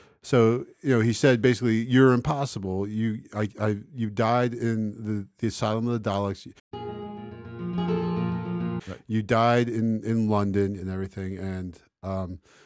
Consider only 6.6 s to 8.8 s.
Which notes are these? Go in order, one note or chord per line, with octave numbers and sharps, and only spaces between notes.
A#2 G#4
G#3
G#3
A#2
A#2
A#2
F3
F3 G#4
A#2 A4
F3
A#2
A#2
F3
A#2